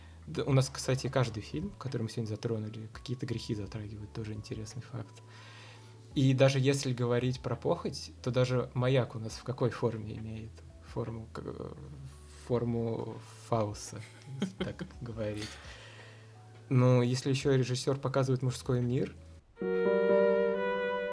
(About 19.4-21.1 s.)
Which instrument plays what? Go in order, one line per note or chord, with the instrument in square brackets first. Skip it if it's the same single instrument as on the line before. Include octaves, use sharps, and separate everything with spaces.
[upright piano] F#3 [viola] A#4
[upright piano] G3
G3
[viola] B4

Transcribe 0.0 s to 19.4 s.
Да, у нас, кстати, каждый фильм, который мы сегодня затронули, какие-то грехи затрагивает, тоже интересный факт. И даже если говорить про похоть, то даже маяк у нас в какой форме имеет? Форму, форму фауса, так говорить. Но если еще режиссер показывает мужской мир,